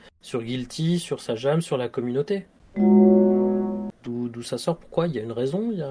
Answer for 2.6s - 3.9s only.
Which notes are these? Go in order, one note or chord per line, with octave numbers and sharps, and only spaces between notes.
B2 E3 F#3 G#3 F4